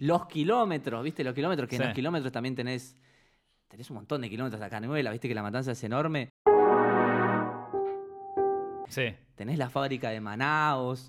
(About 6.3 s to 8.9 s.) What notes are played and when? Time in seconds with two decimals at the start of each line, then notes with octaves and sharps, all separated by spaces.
6.46 A#2 G3 B3 D#4 F#4 G#4
7.73 G4
8.37 G4